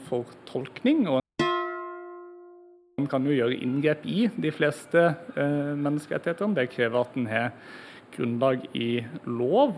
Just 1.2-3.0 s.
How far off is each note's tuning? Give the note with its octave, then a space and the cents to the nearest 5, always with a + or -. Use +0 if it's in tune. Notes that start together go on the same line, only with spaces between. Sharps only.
F4 +15 E5 -25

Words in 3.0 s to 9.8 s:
en kan jo gjøre inngrep i de fleste eh, menneskerettighetene. Det krever at en har grunnlag i lov,